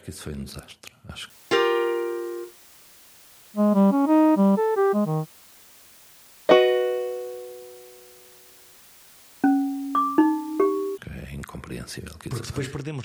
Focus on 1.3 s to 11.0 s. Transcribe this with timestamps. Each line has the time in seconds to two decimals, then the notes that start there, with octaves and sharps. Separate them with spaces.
1.51 F4 G4 A#4
3.56 G#3
3.74 G3
3.92 C#4
4.07 D#4
4.37 G3
4.57 A4
4.76 G4
4.94 G#3
5.06 D#3
6.49 F#4 B4 D#5
9.44 C#4
9.95 D6
10.18 D#4
10.60 G4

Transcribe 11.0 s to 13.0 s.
que é incompreensível. Que Porque depois perdemos,